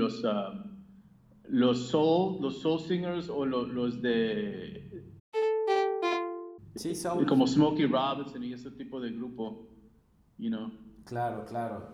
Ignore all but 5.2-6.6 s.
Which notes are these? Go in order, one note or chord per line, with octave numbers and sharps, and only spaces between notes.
A4
G4
F4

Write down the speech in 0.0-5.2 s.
Los, ah, los soul, los soul singers o lo- los de,